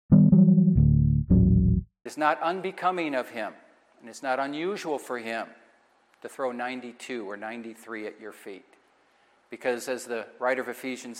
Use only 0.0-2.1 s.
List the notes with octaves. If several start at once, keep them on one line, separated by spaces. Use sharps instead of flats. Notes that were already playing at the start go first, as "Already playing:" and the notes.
D#3 G3 B3
E3 F#3 G3
D1 D2
D#1 A1 F#3 C#4